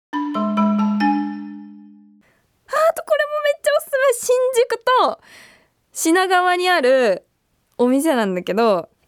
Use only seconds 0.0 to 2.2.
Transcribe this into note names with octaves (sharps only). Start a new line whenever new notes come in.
D4 B5
G#3 C6
G#3 B5
G#3 A5
D4 G#5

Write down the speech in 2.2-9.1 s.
あとこれもめっちゃおすすめ。新宿と品川にあるお店なんだけど